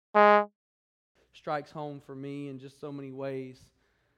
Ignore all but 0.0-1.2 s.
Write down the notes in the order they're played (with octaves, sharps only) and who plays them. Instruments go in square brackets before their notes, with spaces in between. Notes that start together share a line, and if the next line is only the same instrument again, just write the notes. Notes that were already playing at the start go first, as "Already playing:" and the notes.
[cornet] G#3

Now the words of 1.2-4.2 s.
strikes home for me in just so many ways.